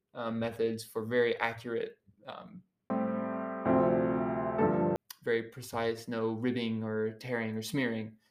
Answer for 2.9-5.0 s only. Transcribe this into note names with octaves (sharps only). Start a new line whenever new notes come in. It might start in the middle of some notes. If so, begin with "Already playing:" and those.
Already playing: A2 G3 C4 G4
D2 C3 F3 C4
G2 D3 F3 A4